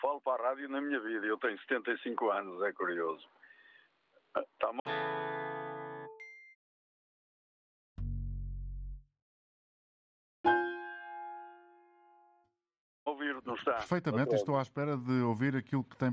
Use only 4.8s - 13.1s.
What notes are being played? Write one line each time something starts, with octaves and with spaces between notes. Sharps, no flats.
C#3 E3 B3 A4 A5
C7
F#1
F4 G#5 G6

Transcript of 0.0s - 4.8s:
falo para a rádio na minha vida. Eu tenho 75 anos, é curioso. Está-me